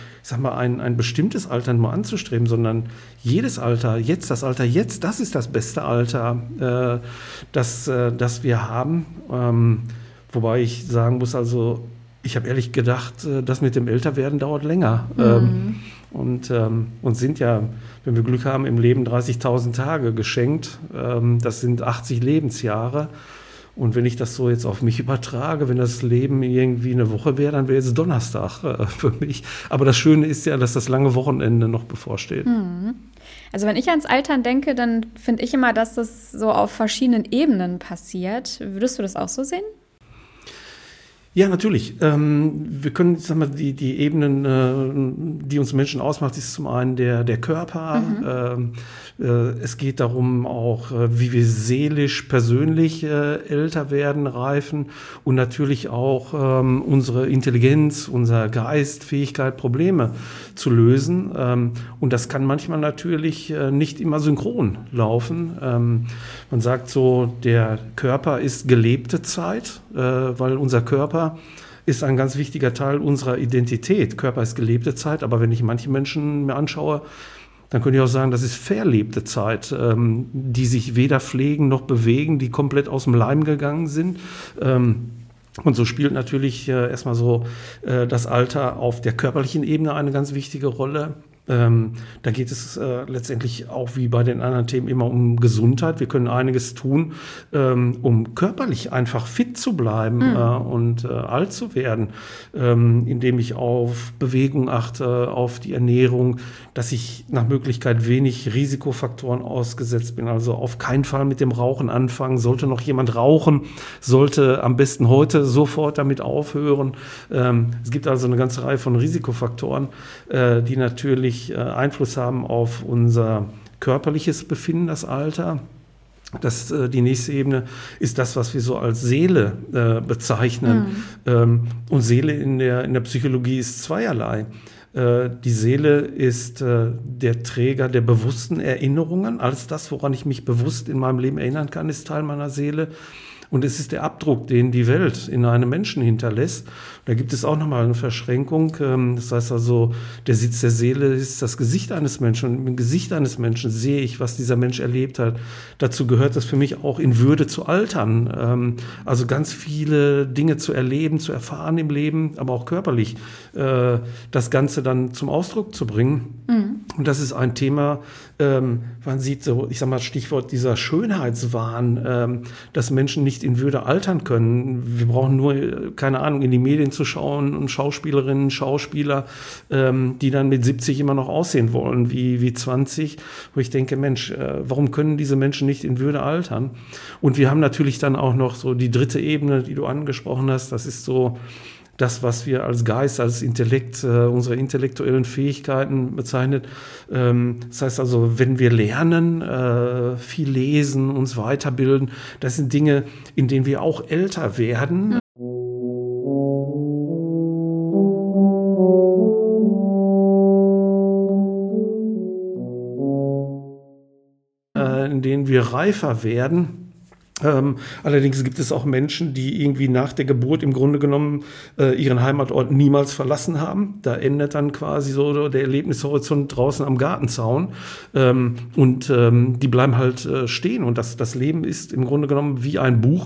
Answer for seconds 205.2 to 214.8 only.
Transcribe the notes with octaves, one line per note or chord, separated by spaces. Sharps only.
B2
B2
C#3
D3
E3
G3
G3
F#3
A3
G3
G3
A3
F#3
B2
C#3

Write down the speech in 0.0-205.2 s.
ich sag mal, ein, ein bestimmtes Alter nur anzustreben, sondern jedes Alter, jetzt, das Alter jetzt, das ist das beste Alter, äh, das, äh, das wir haben. Ähm, wobei ich sagen muss, also ich habe ehrlich gedacht, das mit dem Älterwerden dauert länger. Mhm. Ähm, und ähm, uns sind ja, wenn wir Glück haben, im Leben 30.000 Tage geschenkt. Ähm, das sind 80 Lebensjahre. Und wenn ich das so jetzt auf mich übertrage, wenn das Leben irgendwie eine Woche wäre, dann wäre es Donnerstag äh, für mich. Aber das Schöne ist ja, dass das lange Wochenende noch bevorsteht. Mhm. Also wenn ich ans Altern denke, dann finde ich immer, dass das so auf verschiedenen Ebenen passiert. Würdest du das auch so sehen? Ja, natürlich. Ähm, wir können, sag mal, die, die Ebenen, äh, die uns Menschen ausmacht, ist zum einen der, der Körper. Mhm. Ähm, äh, es geht darum auch, äh, wie wir seelisch, persönlich äh, älter werden, reifen und natürlich auch ähm, unsere Intelligenz, unser Geist, Fähigkeit, Probleme zu lösen. Ähm, und das kann manchmal natürlich äh, nicht immer synchron laufen. Ähm, man sagt so, der Körper ist gelebte Zeit, äh, weil unser Körper ist ein ganz wichtiger Teil unserer Identität. Körper ist gelebte Zeit, aber wenn ich manche Menschen mir anschaue, dann könnte ich auch sagen, das ist verlebte Zeit, ähm, die sich weder pflegen noch bewegen, die komplett aus dem Leim gegangen sind. Ähm, und so spielt natürlich äh, erstmal so äh, das Alter auf der körperlichen Ebene eine ganz wichtige Rolle. Ähm, da geht es äh, letztendlich auch wie bei den anderen Themen immer um Gesundheit. Wir können einiges tun, ähm, um körperlich einfach fit zu bleiben mhm. äh, und äh, alt zu werden, ähm, indem ich auf Bewegung achte, auf die Ernährung, dass ich nach Möglichkeit wenig Risikofaktoren ausgesetzt bin. Also auf keinen Fall mit dem Rauchen anfangen. Sollte noch jemand rauchen, sollte am besten heute sofort damit aufhören. Ähm, es gibt also eine ganze Reihe von Risikofaktoren, äh, die natürlich natürlich äh, Einfluss haben auf unser körperliches Befinden, das Alter. Das, äh, die nächste Ebene ist das, was wir so als Seele äh, bezeichnen. Mhm. Ähm, und Seele in der, in der Psychologie ist zweierlei. Äh, die Seele ist äh, der Träger der bewussten Erinnerungen. Alles das, woran ich mich bewusst in meinem Leben erinnern kann, ist Teil meiner Seele. Und es ist der Abdruck, den die Welt in einem Menschen hinterlässt. Da gibt es auch nochmal eine Verschränkung. Ähm, das heißt also, der Sitz der Seele ist das Gesicht eines Menschen. Und im Gesicht eines Menschen sehe ich, was dieser Mensch erlebt hat. Dazu gehört es für mich auch in Würde zu altern. Ähm, also ganz viele Dinge zu erleben, zu erfahren im Leben, aber auch körperlich äh, das Ganze dann zum Ausdruck zu bringen. Mhm. Und das ist ein Thema, ähm, man sieht so, ich sag mal, Stichwort dieser Schönheitswahn, dass Menschen nicht in Würde altern können. Wir brauchen nur, keine Ahnung, in die Medien zu schauen und Schauspielerinnen, Schauspieler, ähm, die dann mit 70 immer noch aussehen wollen wie, wie 20, wo ich denke, Mensch, äh, warum können diese Menschen nicht in Würde altern? Und wir haben natürlich dann auch noch so die dritte Ebene, die du angesprochen hast, das ist so, das, was wir als Geist, als Intellekt, äh, unsere intellektuellen Fähigkeiten bezeichnet. Ähm, das heißt also, wenn wir lernen, äh, viel lesen, uns weiterbilden, das sind Dinge, in denen wir auch älter werden, mhm.